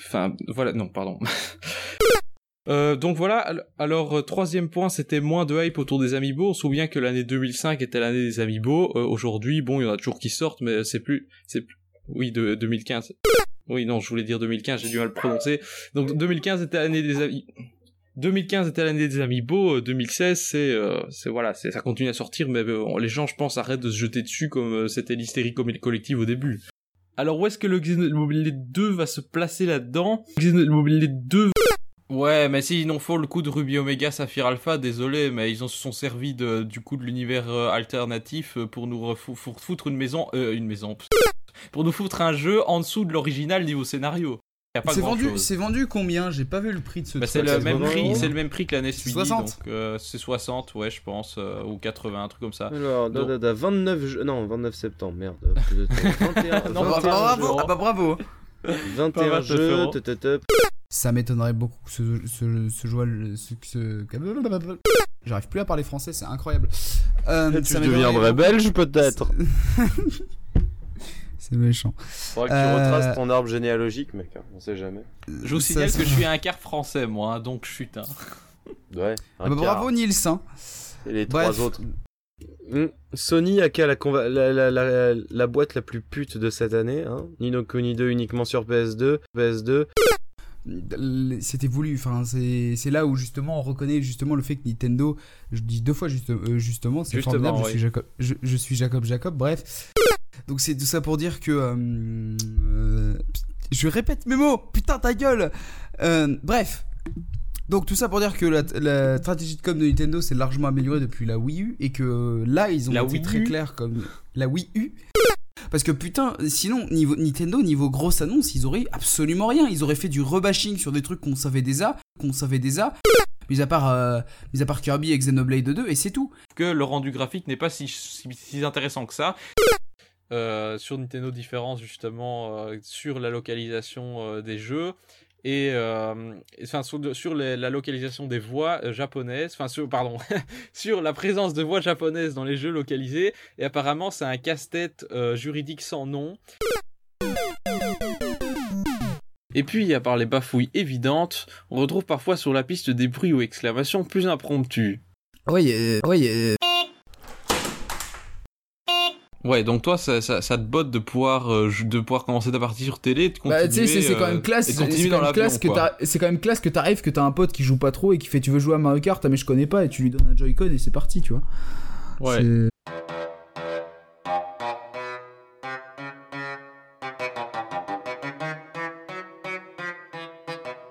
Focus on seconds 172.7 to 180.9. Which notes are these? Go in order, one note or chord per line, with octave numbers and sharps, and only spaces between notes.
E2
E2
E2
F2
A#2
B2
C3
C#3
C#3
C3
B2
A#2
A2
F2
G2
B2
C#3
D#3
E3
F#3
F#3
F3
E3
E3
B2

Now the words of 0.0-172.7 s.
Enfin voilà non pardon. Euh, donc voilà, al- alors euh, troisième point, c'était moins de hype autour des Amiibo. On se souvient que l'année 2005 était l'année des Amiibo. Euh, Aujourd'hui, bon, il y en a toujours qui sortent, mais c'est plus, c'est oui, de 2015. Oui, non, je voulais dire 2015, j'ai du mal à le prononcer. Donc 2015 était l'année des Amiibo. 2015 était l'année des Amiibo, euh, 2016 c'est euh, c'est voilà, c'est ça continue à sortir mais euh, les gens je pense arrêtent de se jeter dessus comme euh, c'était l'hystérie collective au début. Alors où est-ce que le Xenoblade 2 va se placer là-dedans? Xenoblade 2 Ouais, mais s'ils n'ont fait le coup de Ruby Omega Saphir Alpha, désolé, mais ils en se sont servis de, du coup de l'univers euh, alternatif euh, pour nous foutre une maison, euh, une maison, pour nous foutre un jeu en dessous de l'original niveau scénario. C'est vendu, chose. c'est vendu combien? J'ai pas vu le prix de ce Bah, c'est truc. le même 80 prix, c'est le même prix que la NES Mini, 60. donc euh, c'est 60, ouais, je pense, euh, ou 80, un truc comme ça. Alors, Donc- da, da, 29 ju- non 29 septembre merde. Plus de temps. 21, Non, 21 bah, bravo, jeux, ah bah bravo 21 Pas 29 jeux, Ça m'étonnerait beaucoup que ce, ce, ce joueur, ce, ce... J'arrive plus à parler français, c'est incroyable. Euh, Tu ça deviendrais belge peut-être. C'est méchant. Faudra que tu Euh, retraces ton arbre généalogique mec, hein, on sait jamais. Je vous signale ça- que je suis un quart français, moi, hein, donc chute. Hein. Ouais. Ah un bah, bravo Nils, hein. Et les Bref. trois autres. Hmm. Sony a qu'à la, conva- la, la, la, la boîte la plus pute de cette année, hein. Nino Kuni 2 uniquement sur PS2, PS2. C'était voulu, enfin c'est là où justement on reconnaît justement le fait que Nintendo, je dis deux fois juste, euh, justement, c'est formidable, je suis Jacob, je, je suis Jacob Jacob, bref. Donc c'est tout ça pour dire que euh, euh, je répète mes mots, putain ta gueule. Bref. Donc tout ça pour dire que la, la stratégie de com de Nintendo s'est largement améliorée depuis la Wii U et que là ils ont La été Wii très U? clairs comme la Wii U. Parce que putain, sinon Nintendo niveau grosse annonce, ils auraient absolument rien. Ils auraient fait du rebashing sur des trucs qu'on savait déjà, qu'on savait déjà. mis à part, euh, à part Kirby et Xenoblade 2, et c'est tout. que le rendu graphique n'est pas si, intéressant que ça. Euh, sur Nintendo différence justement euh, sur la localisation des jeux et euh, enfin sur, la localisation des voix euh, japonaises enfin sur pardon sur la présence de voix japonaises dans les jeux localisés. Et apparemment c'est un casse-tête euh, juridique sans nom. Et puis, à part les bafouilles évidentes, on retrouve parfois sur la piste des bruits ou exclamations plus impromptus. Oui, euh, oui, Ouais, donc toi, ça, ça, ça te botte de pouvoir, euh, de pouvoir commencer ta partie sur télé, de continuer. Bah, tu sais, c'est quand euh, même classe. C'est quand l'avion, classe que c'est quand même classe que t'arrives, que t'as un pote qui joue pas trop et qui fait tu veux jouer à Mario Kart, mais je connais pas et tu lui donnes un Joy-Con et c'est parti, tu vois. Ouais.